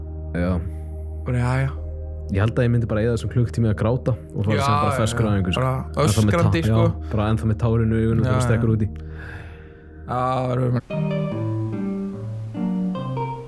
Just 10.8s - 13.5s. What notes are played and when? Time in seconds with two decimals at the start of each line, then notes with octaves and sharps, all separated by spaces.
10.90 D#3 G3 D#5
11.11 D5
11.31 A2
11.73 G3 D4
12.13 A2
12.54 F#3 A#3 D4
12.95 C3 C5
13.17 A#4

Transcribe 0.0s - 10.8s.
Já. og já, já. Ég held að ég myndi bara eða þessum klukktími að gráta og fara sem bara feskur á einhver bara öskrandi sko. Bara ennþá með tárinu í augunum Já, þegar það já. stekkur úti það var